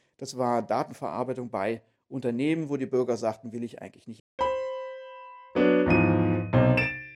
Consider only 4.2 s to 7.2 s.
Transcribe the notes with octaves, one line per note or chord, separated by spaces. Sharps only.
C5 B5
F#3 B3 D4
E2 G#2 F3 D#7
B1 C3 C5
A6 D7 E7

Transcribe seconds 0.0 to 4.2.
Das war Datenverarbeitung bei Unternehmen, wo die Bürger sagten, will ich eigentlich nicht.